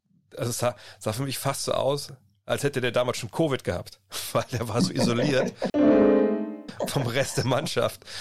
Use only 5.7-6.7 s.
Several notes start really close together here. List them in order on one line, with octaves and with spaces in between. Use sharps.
D4 C4 A3 D#4 G#3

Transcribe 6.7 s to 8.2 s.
vom Rest der Mannschaft.